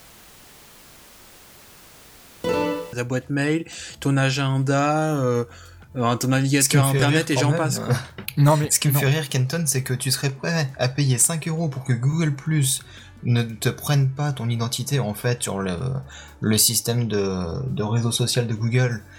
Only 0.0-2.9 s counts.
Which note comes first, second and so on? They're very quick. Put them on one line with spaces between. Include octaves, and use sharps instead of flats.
B4 A4 D4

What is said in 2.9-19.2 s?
ta boîte mail, ton agenda, euh, euh, ton navigateur Ce qui me fait internet rire et j'en passe. Quoi. Non, mais Ce qui me fait rire, Kenton, c'est que tu serais prêt à payer 5 euros pour que Google Plus ne te prenne pas ton identité en fait sur le, le système de, de réseau social de Google